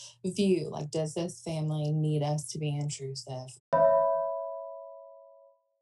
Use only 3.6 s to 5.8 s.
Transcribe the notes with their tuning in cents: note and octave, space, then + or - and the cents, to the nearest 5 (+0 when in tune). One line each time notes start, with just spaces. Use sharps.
C#5 +0 E5 +0 B5 +0